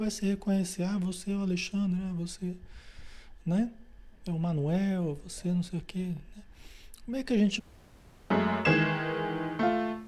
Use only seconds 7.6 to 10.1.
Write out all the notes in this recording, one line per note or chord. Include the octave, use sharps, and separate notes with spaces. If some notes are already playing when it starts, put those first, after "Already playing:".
F#2 G#3 A3
D#3 E3 G#3 G#6 C7 E7
A3 F4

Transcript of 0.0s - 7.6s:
vai se reconhecer? Ah, você é o Alexandre, ah, você, né? É o Manuel, você não sei o quê. Né? Como é que a gente